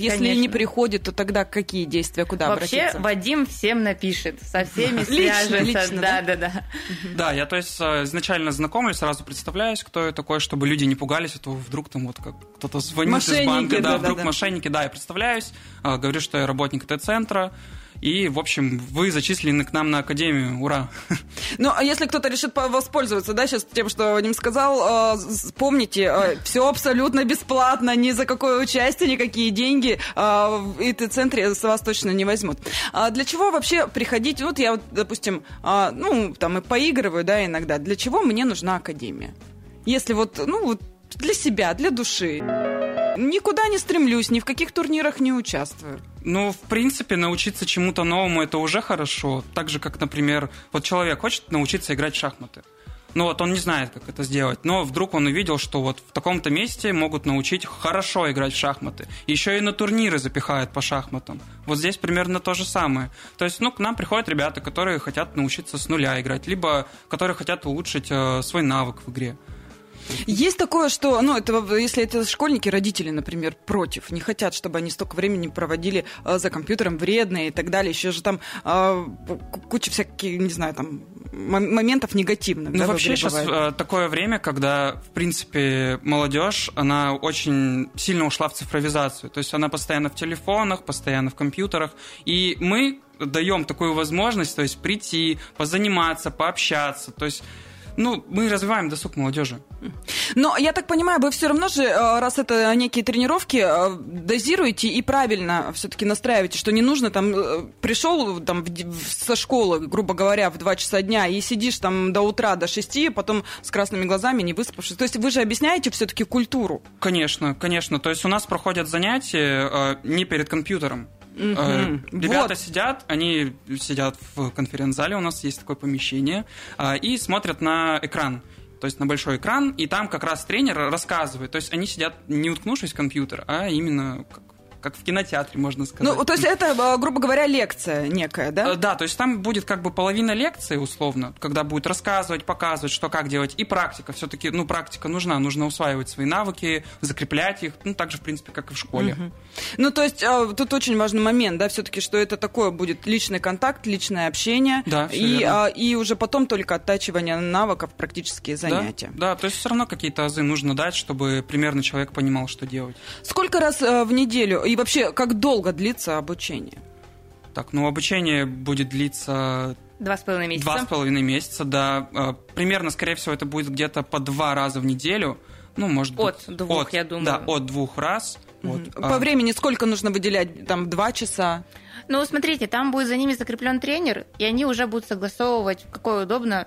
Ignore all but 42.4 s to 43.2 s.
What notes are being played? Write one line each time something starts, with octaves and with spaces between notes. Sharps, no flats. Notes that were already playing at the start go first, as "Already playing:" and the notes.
Already playing: B2 G#3
E5
D#5
C#5
D#5
E5